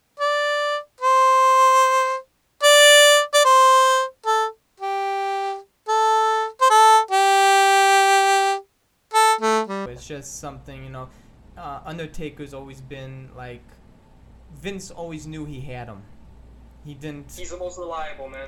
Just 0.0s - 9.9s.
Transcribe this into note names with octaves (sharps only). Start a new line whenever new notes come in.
D5
C5
D5
D5
C5
A4
G4
A4
C5
A4
G4
A4
A3
G3